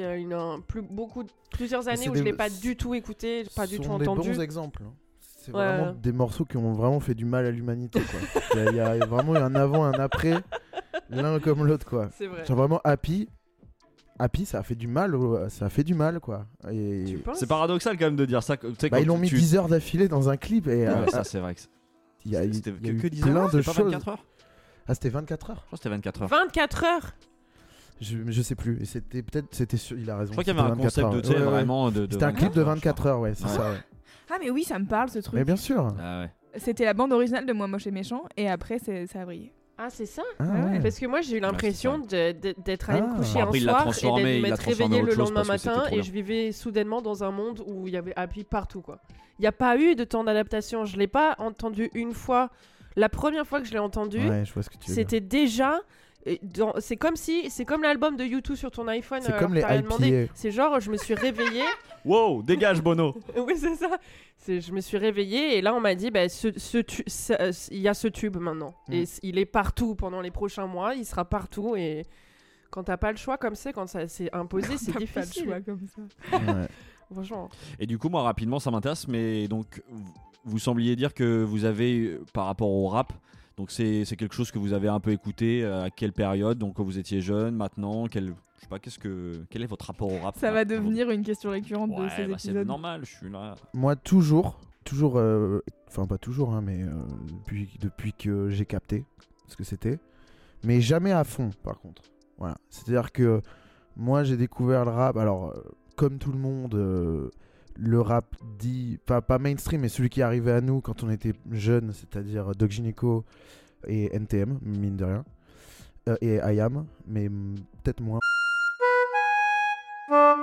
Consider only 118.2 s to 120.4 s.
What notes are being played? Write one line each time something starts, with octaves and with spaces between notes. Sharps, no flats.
F6
B4
G#5
D4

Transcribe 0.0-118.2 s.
il y a eu une, un- plus, beaucoup, plusieurs années où je des- l'ai pas du tout écouté, pas du Ce tout sont des entendu. bons exemples. C'est Ouais. vraiment des morceaux qui ont vraiment fait du mal à l'humanité, quoi. Il y, a- il y a vraiment eu un avant, un après, l'un comme l'autre, quoi. C'est vrai. Genre vraiment Happy. Happy, ça a fait du mal, ça a fait du mal, quoi. Et C'est paradoxal quand même de dire ça. que- tu sais, bah, ils l'ont mis tu- 10 heures d'affilée dans un clip et Ouais, euh, ça c'est vrai que c'est- il y a, y a que, eu que 10 plein heures, de pas choses. 24 heures Ah, c'était 24 heures Je crois que c'était 24 heures. 24 heures je, je sais plus. Et c'était peut-être, c'était sûr, il a raison. Je crois qu'il y avait un c'était 24 concept de, heures. Ouais, ouais. vraiment de. de C'était un clip de heures, je 24 crois. heures, ouais, c'est Ouais. ça. ouais. Ah, mais oui, ça me parle ce truc. Mais bien sûr. Ah ouais. C'était la bande originale de Moi Moche et Méchant, et après, c'est- ça a brillé. Ah, c'est ça Ah, Ouais. Parce que moi, j'ai eu l'impression de- de- d'être allée Ah. me coucher Bon, un après, l'a soir et l'a m'être en le lendemain matin et je vivais soudainement dans un monde où il y avait Happy partout, quoi. Il n'y a pas eu de temps d'adaptation. Je l'ai pas entendu une fois. La première fois que je l'ai entendu, Ouais, je vois ce que tu veux dire. c'était déjà. C'est comme si, c'est comme l'album de U2 sur ton iPhone. C'est euh, comme les demandé. IPA. C'est genre, je me suis réveillée. Wow, dégage Bono oui, c'est ça. C'est, je me suis réveillée et là, on m'a dit, bah, ce, ce tu- ça- euh, il y a ce tube maintenant. Mm. Et il est partout pendant les prochains mois. Il sera partout et quand t'as pas le choix comme c'est, quand ça s'est imposé, c'est T'as difficile. Pas le choix comme ça. Ouais. Et du coup, moi, rapidement, ça m'intéresse, mais donc, vous- sembliez dire que vous avez, euh, par rapport au rap, donc c'est c'est quelque chose que vous avez un peu écouté, euh, à quelle période, donc quand vous étiez jeune, maintenant, quel, je sais pas, qu'est-ce que, quel est votre rapport au rap? Ça va devenir une question récurrente Ouais, de ces bah, c'est épisodes. normal, je suis là. Moi, toujours, toujours, euh, enfin pas toujours, hein, mais euh, depuis, depuis que j'ai capté ce que c'était, mais jamais à fond, par contre. Voilà. C'est-à-dire que moi, j'ai découvert le rap, alors, euh, comme tout le monde, euh, le rap dit, pas, pas mainstream, mais celui qui arrivait à nous quand on était jeunes, c'est-à-dire Doc Gynéco et NTM, mine de rien, euh, et IAM, mais peut-être moins